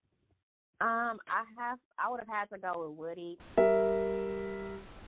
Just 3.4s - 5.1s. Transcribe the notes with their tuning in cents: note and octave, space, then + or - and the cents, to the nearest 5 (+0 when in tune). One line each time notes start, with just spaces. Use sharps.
G3 +0 A#4 +0 E5 +0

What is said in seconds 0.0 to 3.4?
Um, I have I would have had to go with Woody.